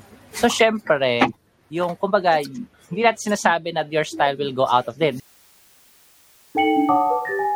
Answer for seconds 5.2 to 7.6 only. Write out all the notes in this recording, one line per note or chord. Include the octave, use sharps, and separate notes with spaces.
D#4 A4 G5 C#7 F#7
D4
C#5 F#5 A5 D6 D#6
B4
G4 A6 A#6
G#5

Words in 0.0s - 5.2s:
so syempre, yung kumbaga, hindi natin sinasabi na your style will go out of date.